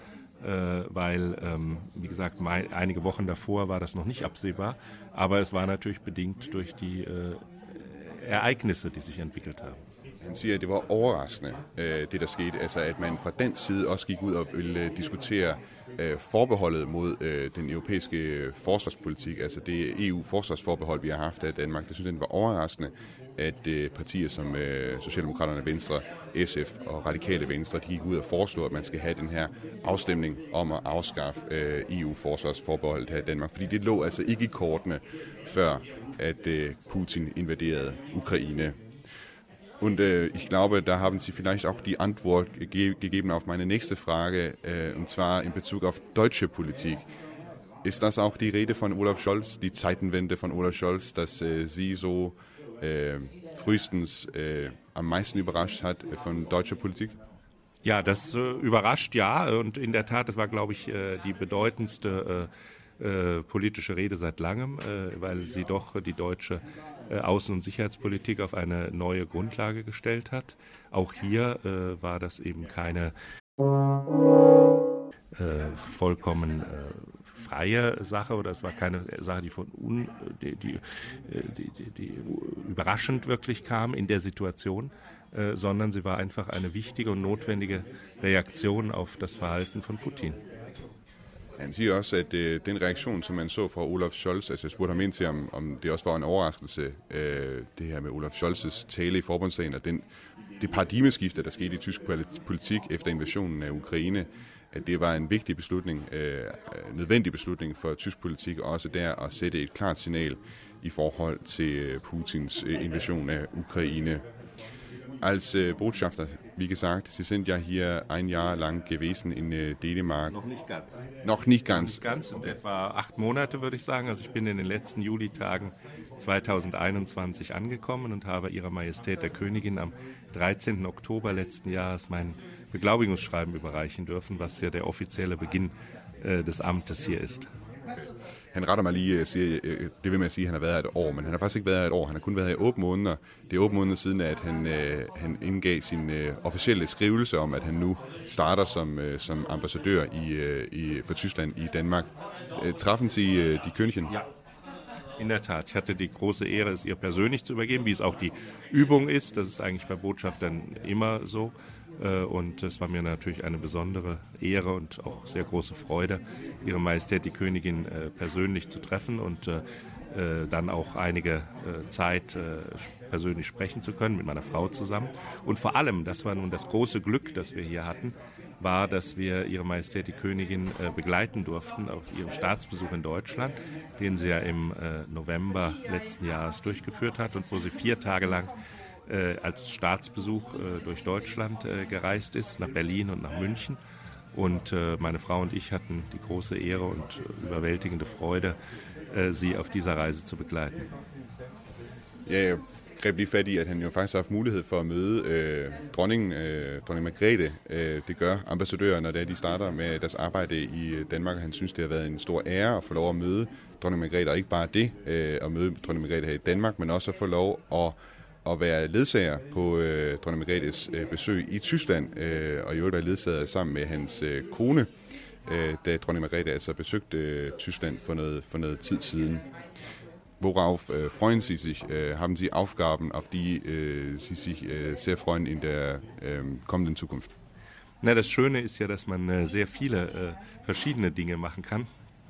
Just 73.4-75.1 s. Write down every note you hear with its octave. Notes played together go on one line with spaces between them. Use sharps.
C#3
D#3 C#4 B4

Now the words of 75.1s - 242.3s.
äh, vollkommen äh, freie Sache oder es war keine Sache, die von un, die, die, die, die, die überraschend wirklich kam in der Situation, äh, sondern sie war einfach eine wichtige und notwendige Reaktion auf das Verhalten von Putin. Han siger også, at øh, den reaktion, som man så fra Olaf Scholz, altså jeg spurgte ham ind til, om, om det også var en overraskelse, øh, det her med Olaf Scholz' tale i forbundsdagen, og den, det paradigmeskifte, der skete i tysk politik efter invasionen af Ukraine, at det var en vigtig beslutning, øh, øh nødvendig beslutning for tysk politik, også der at sætte et klart signal i forhold til øh, Putins øh, invasion af Ukraine. Als äh, Botschafter, wie gesagt, Sie sind ja hier ein Jahr lang gewesen in äh, Dänemark. Noch nicht ganz. Noch nicht ganz. Noch nicht ganz, etwa acht Monate würde ich sagen. Also ich bin in den letzten Julitagen 2021 angekommen und habe Ihrer Majestät der Königin am 13. Oktober letzten Jahres mein Beglaubigungsschreiben überreichen dürfen, was ja der offizielle Beginn äh, des Amtes hier ist. Han retter mig lige, øh, siger, det vil man sige, at han har været her et år, men han har faktisk ikke været her et år. Han har kun været her i otte måneder. Det er otte måneder siden, at han, øh, han indgav sin øh, officielle skrivelse om, at han nu starter som, øh, som ambassadør i, øh, i, for Tyskland i Danmark. Øh, treffen Sie øh, die Königin? Ja. In der Tat, ich hatte die große Ehre, es ihr persönlich zu übergeben, wie es auch die Übung ist. Das ist eigentlich bei Botschaftern immer so. Äh, und es war mir natürlich eine besondere Ehre und auch sehr große Freude, Ihre Majestät die Königin äh, persönlich zu treffen und äh, dann auch einige Zeit persönlich sprechen zu können mit meiner Frau zusammen. Und vor allem, das war nun das große Glück, das wir hier hatten, war, dass wir Ihre Majestät die Königin begleiten durften auf ihrem Staatsbesuch in Deutschland, den sie ja im November letzten Jahres durchgeführt hat und wo sie vier Tage lang äh, als Staatsbesuch äh, durch Deutschland äh, gereist ist, nach Berlin und nach München. Und äh, meine Frau und ich hatten die große Ehre und äh, überwältigende Freude, äh, sie auf dieser Reise zu begleiten. Jeg greb lige fat i, at han jo faktisk har haft mulighed for at møde øh, dronningen, øh, dronning Margrethe. Øh, det gør ambassadører, når det er, de starter med deres arbejde i Danmark. Han synes, det har været en stor ære at få lov at møde dronning Margrethe, og ikke bare det, øh, at møde dronning Margrethe her i Danmark, men også at få lov at at være ledsager på øh, dronning Margrethes øh, besøg i Tyskland, øh, og i øvrigt være ledsager sammen med hans øh, kone, øh, da dronning Margrethe altså besøgte øh, Tyskland for noget, for noget tid siden. Worauf äh, øh, freuen Sie sich? Äh, øh, haben Sie Aufgaben, auf die äh, øh, Sie sich äh, sehr freuen in der äh, kommenden Zukunft? Na, das Schöne ist ja, dass man äh, sehr viele äh, verschiedene Dinge machen kann.